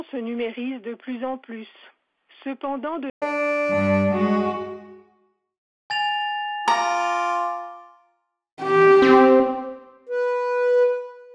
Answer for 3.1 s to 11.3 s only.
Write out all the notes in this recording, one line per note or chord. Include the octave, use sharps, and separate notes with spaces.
D4
G2
G#3 F#4
G#5 A6 F7
F4 A#5 D6
G4
C4
B4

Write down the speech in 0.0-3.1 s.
se numérisent de plus en plus. Cependant, de